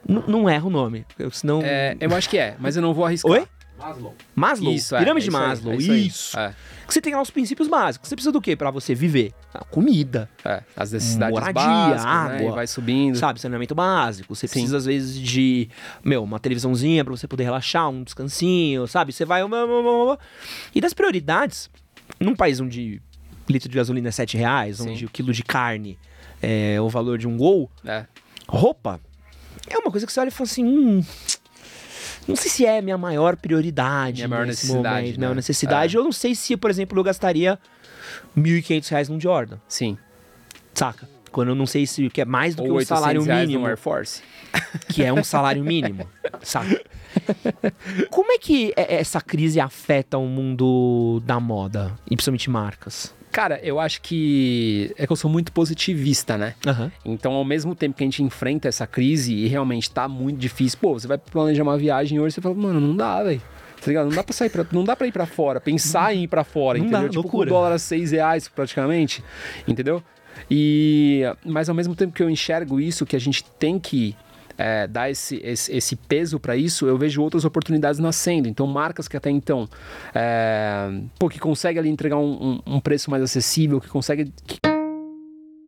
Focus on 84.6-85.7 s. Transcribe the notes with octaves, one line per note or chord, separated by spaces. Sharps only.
D#4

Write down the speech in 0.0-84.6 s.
N- Não erra o nome. eu- Senão. é? Eu acho que é, mas eu não vou arriscar. Oi? Maslow. Maslow. Isso, é, pirâmide é de isso aí, Maslow. é isso. isso aí. É. Que você tem lá os princípios básicos. Você precisa do quê pra você viver? Ah, comida. É, as necessidades Moradia, básicas, né? água. E vai subindo. Sabe, saneamento básico. Você precisa, às vezes, de, meu, uma televisãozinha pra você poder relaxar, um descansinho, sabe? Você vai. E das prioridades, num país onde litro de gasolina é 7 reais, Sim. onde o quilo de carne é o valor de um gol, É. roupa é uma coisa que você olha e fala assim. Hum, não sei se é minha maior prioridade. Minha maior necessidade, Momento, né? Necessidade. É. Eu não sei se, por exemplo, eu gastaria 1.500 reais num Jordan. Sim. Saca? Quando eu não sei se que é mais do que Ou um 800 salário reais mínimo. no Air Force. que é um salário mínimo, sabe? Como é que é- essa crise afeta o mundo da moda, e principalmente marcas? Cara, eu acho que. É que eu sou muito positivista, né? Aham. Então, ao mesmo tempo que a gente enfrenta essa crise e realmente tá muito difícil, pô, você vai planejar uma viagem hoje e você fala, mano, não dá, velho. Tá ligado? Não dá pra sair pra, não dá pra ir pra fora, pensar em ir pra fora, Não entendeu? dá, tipo, loucura. com o dólar a 6 reais praticamente, entendeu? E, mas ao mesmo tempo que eu enxergo isso, que a gente tem que é, dar esse, esse, esse peso para isso, eu vejo outras oportunidades nascendo. Então, marcas que até então, é, pô, que conseguem ali entregar um, um- um preço mais acessível, que conseguem, que,